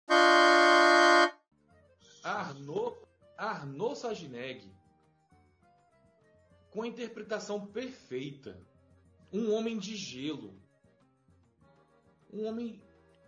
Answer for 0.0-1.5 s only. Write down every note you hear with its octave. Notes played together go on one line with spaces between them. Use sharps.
D4 F4 D#5 C6 C#6 G6